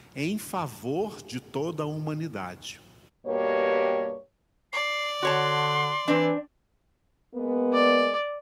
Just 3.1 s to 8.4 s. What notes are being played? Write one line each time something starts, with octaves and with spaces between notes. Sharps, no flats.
G2 B2 A#3 G4 C#5
D5 C7
D3 F#4 C#5 A5 C6
E3 C4 D4
G#3 A#3 B3
D5